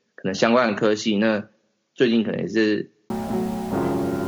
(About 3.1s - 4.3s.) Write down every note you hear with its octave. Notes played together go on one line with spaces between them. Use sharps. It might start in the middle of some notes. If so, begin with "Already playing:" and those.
Already playing: B1 A2 F#3
B1 A2 F#3
G#1 F#2 C#3 F3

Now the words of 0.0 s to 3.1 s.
可能相关的科系，那最近可能是